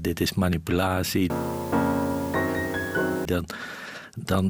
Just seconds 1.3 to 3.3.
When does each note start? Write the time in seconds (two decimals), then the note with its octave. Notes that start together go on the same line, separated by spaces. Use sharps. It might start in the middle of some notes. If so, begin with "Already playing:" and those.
Already playing: F2 C#3 F3 A#3 C#4
1.72 F2 C#3 F3 A#3 C#4
2.33 F#2 D#3 F#3 C4 A#6
2.55 A#6
2.74 G#6
2.95 F#2 D#3 F#3 C4 F#6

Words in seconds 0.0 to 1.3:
dit is manipulatie,